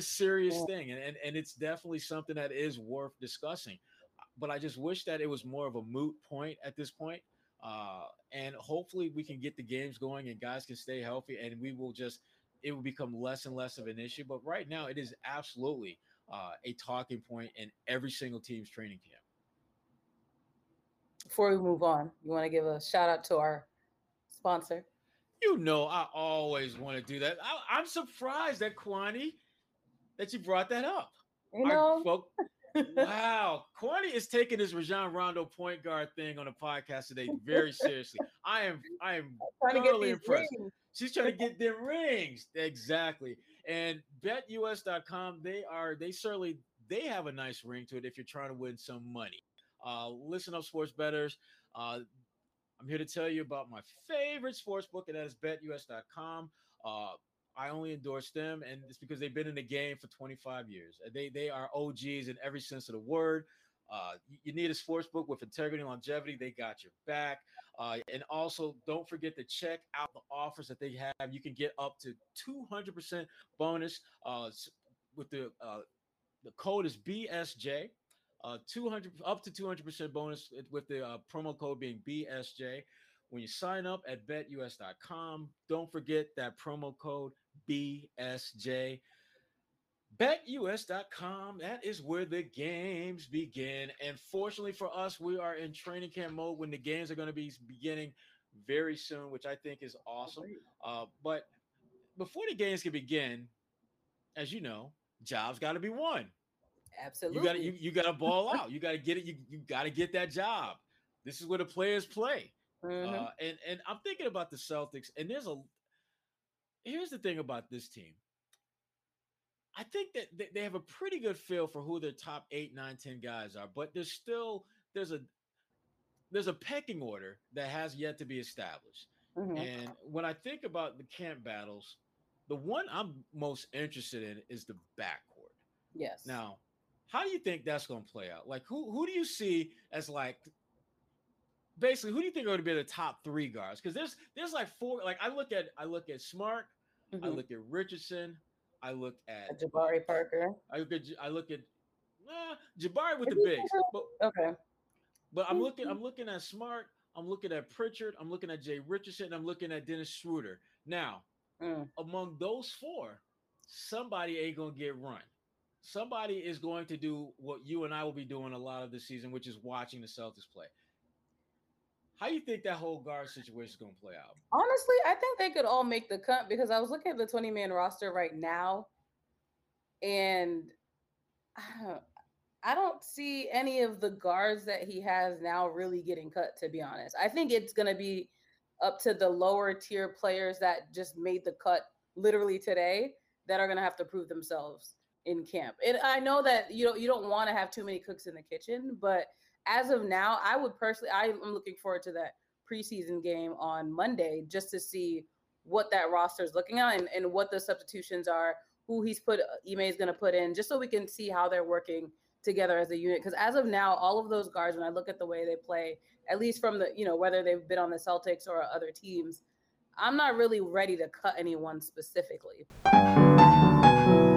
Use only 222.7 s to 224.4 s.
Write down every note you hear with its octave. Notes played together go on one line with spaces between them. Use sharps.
G5
G2 G#5
D3 F#3 B3
D#2 A5
D3 F#3
B2 G#5
F#3 B3 E4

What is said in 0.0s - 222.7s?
serious yeah. thing, and, and and it's definitely something that is worth discussing. But I just wish that it was more of a moot point at this point. Uh, and hopefully we can get the games going and guys can stay healthy and we will just it will become less and less of an issue. But right now it is absolutely uh, a talking point in every single team's training camp. Before we move on, you want to give a shout out to our sponsor? You know, I always want to do that. I, am surprised that Kwani that you brought that up. You know, folk, wow, Kwani is taking this Rajon Rondo point guard thing on the podcast today very seriously. I am, I am thoroughly impressed. Rings. She's trying to get them rings. Exactly. And betus.com, they are, they certainly, they have a nice ring to it if you're trying to win some money. Uh, listen up, sports betters. Uh, I'm here to tell you about my favorite sports book, and that is betus.com. Uh, I only endorse them, and it's because they've been in the game for 25 years. They they are OGs in every sense of the word. Uh, you need a sports book with integrity and longevity. They got your back. Uh, and also, don't forget to check out the offers that they have. You can get up to 200% bonus uh, with the uh, the code is BSJ. Uh, 200 up to 200% bonus with the promo code being BSJ. When you sign up at betus.com, don't forget that promo code BSJ BetUS.com, that is where the games begin. And fortunately for us, we are in training camp mode when the games are going to be beginning very soon, which I think is awesome. Uh, but before the games can begin, as you know, jobs got to be won. Absolutely. You got to you, you got to ball out. You got to get it. You, you got to get that job. This is where the players play. Mm-hmm. Uh, and and I'm thinking about the Celtics, and there's a here's the thing about this team. I think that they have a pretty good feel for who their top eight, nine, ten guys are, but there's still there's a there's a pecking order that has yet to be established. Mm-hmm. And when I think about the camp battles, the one I'm most interested in is the backcourt. Yes. Now, how do you think that's going to play out? Like, who who do you see as like basically who do you think are going to be the top three guards? Because there's there's like four. Like I look at I look at Smart, mm-hmm. I look at Richardson, I look at Jabari Parker. I look at I look at uh, Jabari with the bigs. But, okay. But I'm looking I'm looking at Smart. I'm looking at Pritchard. I'm looking at Jay Richardson. I'm looking at Dennis Schroeder. Now, mm. among those four, somebody ain't gonna get run. Somebody is going to do what you and I will be doing a lot of the season, which is watching the Celtics play. How do you think that whole guard situation is going to play out? Honestly, I think they could all make the cut because I was looking at the 20 man roster right now, and I don't see any of the guards that he has now really getting cut, to be honest. I think it's going to be up to the lower tier players that just made the cut literally today that are going to have to prove themselves in camp. And I know that you you don't want to have too many cooks in the kitchen, but as of now, I would personally, I'm looking forward to that preseason game on Monday just to see what that roster is looking at and, and what the substitutions are, who he's put, Ime is going to put in, just so we can see how they're working together as a unit. Because as of now, all of those guards, when I look at the way they play, at least from the, you know, whether they've been on the Celtics or other teams, I'm not really ready to cut anyone specifically.